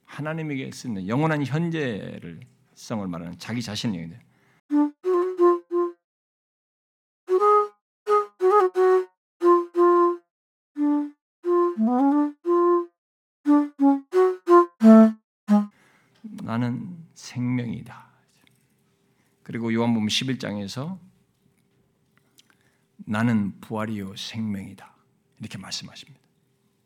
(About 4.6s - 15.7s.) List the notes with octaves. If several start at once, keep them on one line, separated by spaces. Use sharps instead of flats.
D4
F#4
F4
F#4
F4
F4
F#4
G#4
G#4
F#4
G#4
F#4
F#4
F4
F4
D4
F4
A3
B3
C#4
D4
F4
D4
C#4
F#4
F4
A3
G#3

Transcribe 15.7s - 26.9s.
나는 생명이다. 그리고 요한복음 11장에서 나는 부활이요 생명이다. 이렇게 말씀하십니다.